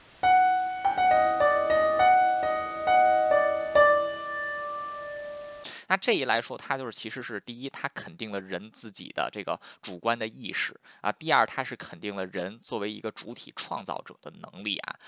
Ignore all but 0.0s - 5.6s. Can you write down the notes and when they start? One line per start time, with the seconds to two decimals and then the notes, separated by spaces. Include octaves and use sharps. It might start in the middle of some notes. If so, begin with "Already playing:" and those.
0.23 F#5
0.85 G5
0.98 F#5
1.11 D#5
1.40 D5
1.70 D#5
1.99 F#5
2.43 D#5
2.87 F#5
3.31 D5
3.75 D5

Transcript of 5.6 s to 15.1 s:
那这一来说，它就是其实是第一。它肯定了人自己的这个主观的意识啊。第二，它是肯定了人作为一个主体创造者的能力啊。